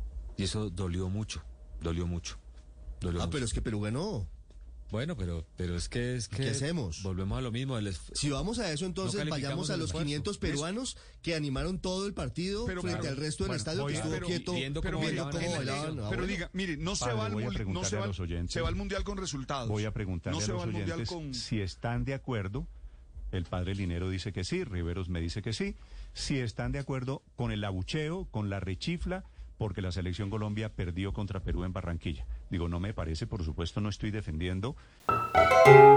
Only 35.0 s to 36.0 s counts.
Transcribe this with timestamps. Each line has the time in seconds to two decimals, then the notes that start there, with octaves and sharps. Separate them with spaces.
35.09 E6
35.35 E5 F#5
35.51 C5
35.65 C#3 G4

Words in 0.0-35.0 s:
Y eso dolió mucho. Dolió mucho. Dolió Ah, mucho. pero es que Perú ganó. Bueno, pero, pero es que es que. ¿Qué hacemos? Volvemos a lo mismo. Si vamos a eso, entonces No vayamos a los esfuerzo. 500 peruanos que animaron todo el partido Pero, frente claro, al resto del bueno, estadio que a- estuvo pero- quieto viendo Pero cómo mire, bailaban cómo pero diga, mire, no se va al voy a mul- no se va a al- los oyentes. se va al mundial con resultados. Voy a preguntarle no a se los va al mundial oyentes con si están de acuerdo. El padre Linero dice que sí, Riveros me dice que sí. Si están de acuerdo con el abucheo, con la rechifla, porque la selección Colombia perdió contra Perú en Barranquilla. Digo, no me parece, por supuesto, no estoy defendiendo